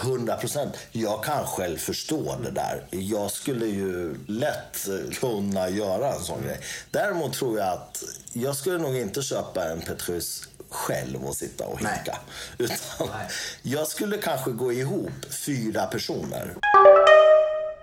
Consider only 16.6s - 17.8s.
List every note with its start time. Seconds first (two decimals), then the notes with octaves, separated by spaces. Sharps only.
16.63 G#5
16.74 G4
16.85 D5
16.96 E5
17.07 D#5